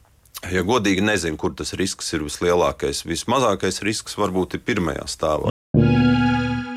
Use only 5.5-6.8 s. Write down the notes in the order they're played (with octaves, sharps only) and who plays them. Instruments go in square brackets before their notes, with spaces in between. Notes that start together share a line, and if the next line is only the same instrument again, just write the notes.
[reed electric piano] D2 A#2 [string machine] B3 G#5 F6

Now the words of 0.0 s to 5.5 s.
Ja godīgi nezinu, kur tas risks ir vislielākais. Vismazākais risks varbūt ir pirmajā stāvā.